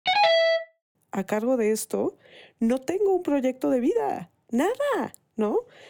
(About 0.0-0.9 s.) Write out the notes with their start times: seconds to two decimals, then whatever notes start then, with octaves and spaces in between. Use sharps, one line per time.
0.07 F#5
0.15 G#5
0.23 E5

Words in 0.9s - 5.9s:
a cargo de esto, no tengo un proyecto de vida, nada, ¿no?